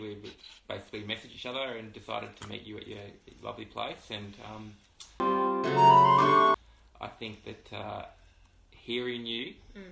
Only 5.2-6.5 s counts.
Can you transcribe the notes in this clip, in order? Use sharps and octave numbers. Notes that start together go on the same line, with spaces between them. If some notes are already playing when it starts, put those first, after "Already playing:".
Already playing: G3 C4 F4
C#3 F#3 A3
A#5
B5
C6
A3 D4 G4 C#6 D6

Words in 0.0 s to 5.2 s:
We basically messaged each other and decided to meet you at your lovely place, and um,